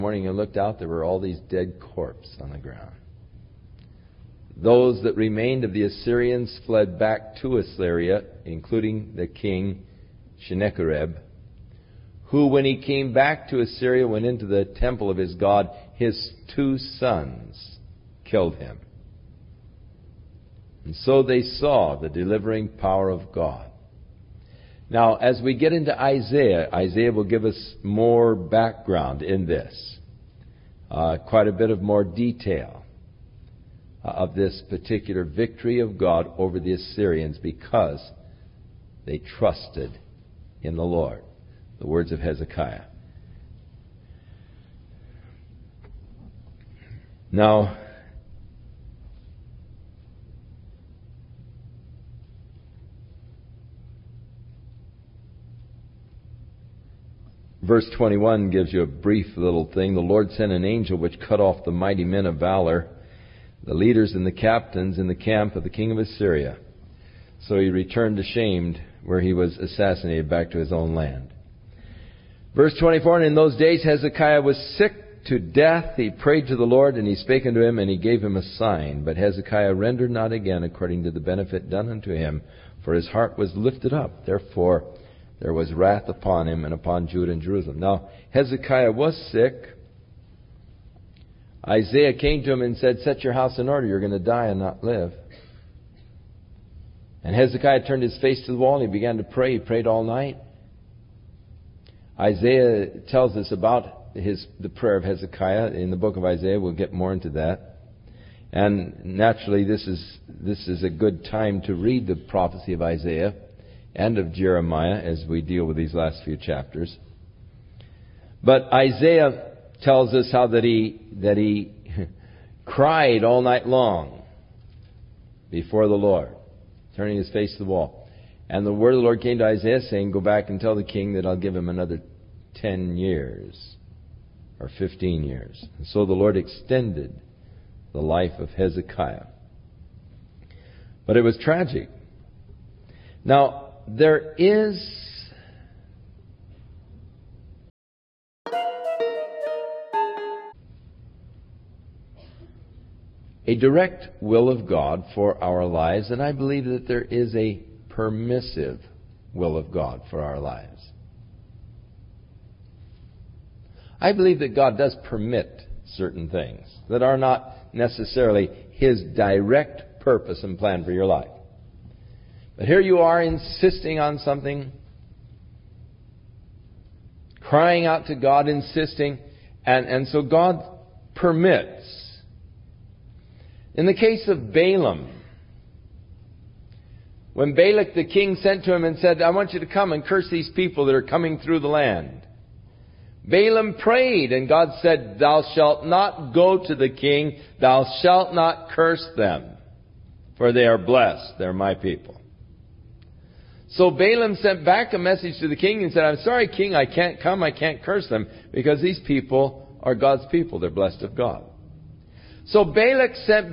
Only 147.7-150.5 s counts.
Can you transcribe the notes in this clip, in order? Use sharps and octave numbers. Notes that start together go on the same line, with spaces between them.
A#4
B4 F5
E5
A#4
D#5
D5
A#4 D#5
G#4 A5
G#4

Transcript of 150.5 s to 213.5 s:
a direct will of God for our lives, and I believe that there is a permissive will of God for our lives. I believe that God does permit certain things that are not necessarily His direct purpose and plan for your life. But here you are insisting on something crying out to God, insisting, and, and so God permits. In the case of Balaam, when Balak the king sent to him and said, I want you to come and curse these people that are coming through the land. Balaam prayed and God said, Thou shalt not go to the king, thou shalt not curse them, for they are blessed, they're my people. So Balaam sent back a message to the king and said, I'm sorry, king, I can't come, I can't curse them, because these people are God's people. They're blessed of God. So Balak sent